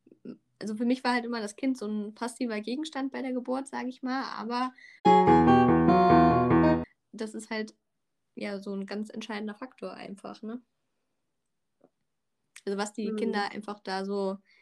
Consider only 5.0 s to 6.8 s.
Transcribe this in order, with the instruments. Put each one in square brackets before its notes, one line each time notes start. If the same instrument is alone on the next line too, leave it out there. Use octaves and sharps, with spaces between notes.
[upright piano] F#3 [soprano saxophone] G#4
[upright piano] E2 [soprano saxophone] G#4
[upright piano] B2 [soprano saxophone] G4
[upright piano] E2
[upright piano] F#3 [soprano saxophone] F4
[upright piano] E2
B2
E2
[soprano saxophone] D#4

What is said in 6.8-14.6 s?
das ist halt ja so ein ganz entscheidender Faktor einfach, ne? Also was die mhm. Kinder einfach da so